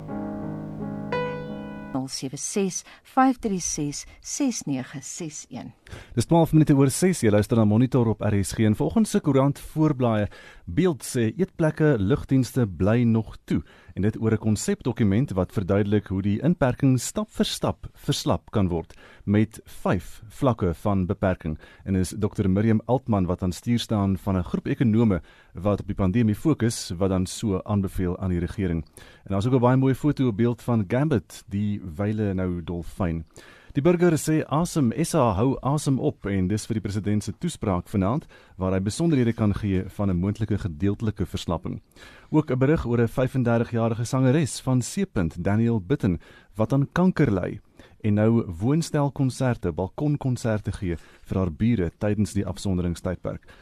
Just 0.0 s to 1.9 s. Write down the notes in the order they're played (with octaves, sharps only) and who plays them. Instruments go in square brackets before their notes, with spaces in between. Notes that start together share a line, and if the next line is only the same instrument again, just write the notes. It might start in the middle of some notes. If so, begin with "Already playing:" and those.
Already playing: [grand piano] G#1
G#2 D#3 G#3 C#4
G#1
G#2 D#3 G#3 C#4
[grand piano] G#1 [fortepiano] B4
[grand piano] G#2 D#3 G#3 C#4